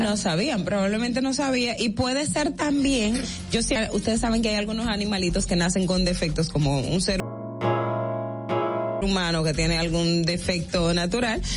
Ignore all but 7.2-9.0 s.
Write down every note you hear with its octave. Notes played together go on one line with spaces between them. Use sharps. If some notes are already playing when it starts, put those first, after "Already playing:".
Already playing: A#2 G#3 C#4 E4
A#2 G#3 C#4 E4
A#2 G#3 C#4 E4